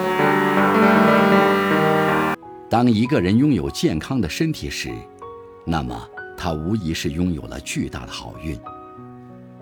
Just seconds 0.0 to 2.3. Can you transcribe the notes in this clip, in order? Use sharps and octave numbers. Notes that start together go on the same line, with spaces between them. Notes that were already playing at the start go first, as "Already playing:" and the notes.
Already playing: D2 F#3
D3 G3
G2 G3
A3
G3
D#3
G3
G2 G3
D#3
D#2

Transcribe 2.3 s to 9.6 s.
当一个人拥有健康的身体时，那么他无疑是拥有了巨大的好运。